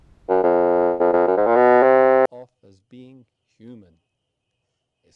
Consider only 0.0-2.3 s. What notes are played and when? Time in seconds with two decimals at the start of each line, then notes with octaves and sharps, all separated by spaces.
0.29 F#2
0.43 F2
1.00 F2
1.13 F2
1.27 F#2
1.37 G#2
1.46 A#2
1.56 B2
1.83 C3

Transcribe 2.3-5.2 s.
off as being human, is